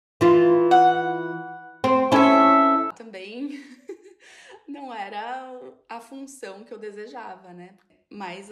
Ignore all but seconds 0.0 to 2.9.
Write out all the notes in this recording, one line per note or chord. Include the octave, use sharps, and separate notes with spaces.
E3 F4
F#5
C4 C5
C#4 E4 A4 E5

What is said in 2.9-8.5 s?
também não era a função que eu desejava, né? Mas,